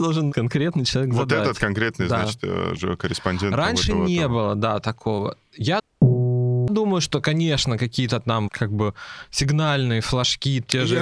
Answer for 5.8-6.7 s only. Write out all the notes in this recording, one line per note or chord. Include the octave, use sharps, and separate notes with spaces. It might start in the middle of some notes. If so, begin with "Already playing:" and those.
B2